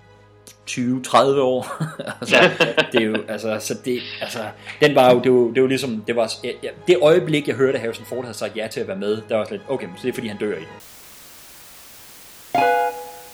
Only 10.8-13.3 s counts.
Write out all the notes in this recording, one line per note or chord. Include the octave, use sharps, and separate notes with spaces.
B4 F5 G#5